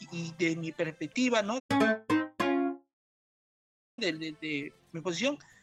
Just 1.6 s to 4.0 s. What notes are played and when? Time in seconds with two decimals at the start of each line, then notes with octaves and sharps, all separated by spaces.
1.71 C#4
1.80 A3 C4
2.10 C4 D#4
2.40 C#4 F4